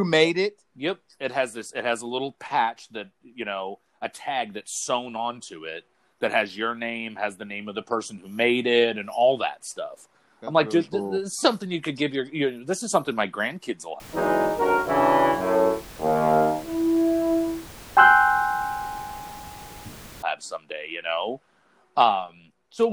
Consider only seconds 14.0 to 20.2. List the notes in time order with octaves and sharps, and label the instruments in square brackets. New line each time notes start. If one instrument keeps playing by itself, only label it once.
[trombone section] E2 E3 F#3 G#3 D#4
A1 G2 F#4 A#4
G2 C#3 E3 D4 E4 F#4
F#2 A2
[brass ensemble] D#2
E4
[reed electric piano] G5 G#5 C6 E6 F#6 G6